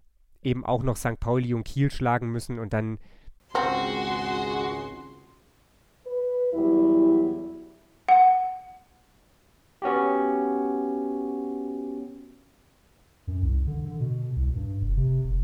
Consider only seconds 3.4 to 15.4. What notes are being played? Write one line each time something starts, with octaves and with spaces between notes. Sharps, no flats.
G#1 C#2 C4 F#4 G#4 C6
B4
E2 F#3 G3 E4
F#5
B3 C#4 F#4 G4
F#2
C2
D3
D3
B2
C2
G2
F1
C3
F1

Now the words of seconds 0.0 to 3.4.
eben auch noch St. Pauli und Kiel schlagen müssen und dann,